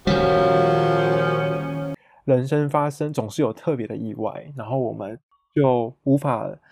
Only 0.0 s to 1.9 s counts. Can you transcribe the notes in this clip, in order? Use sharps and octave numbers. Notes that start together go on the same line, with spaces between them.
A#2 D#3 F3 G3 C#4 F#4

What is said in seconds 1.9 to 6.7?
人生发生总是有特别的意外，然后我们就无法。